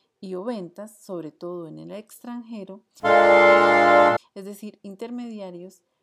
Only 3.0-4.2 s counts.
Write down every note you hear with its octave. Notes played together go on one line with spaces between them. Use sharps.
A#2 G#3 D4 A4 F5 C6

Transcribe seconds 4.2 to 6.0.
es decir, intermediarios,